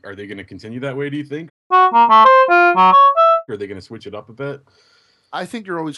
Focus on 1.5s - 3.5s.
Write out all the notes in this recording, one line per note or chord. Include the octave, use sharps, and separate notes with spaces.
F#4
A#3
A3
C5
F4
F#3
C#5
E5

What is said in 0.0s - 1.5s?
Are they going to continue that way? Do you think?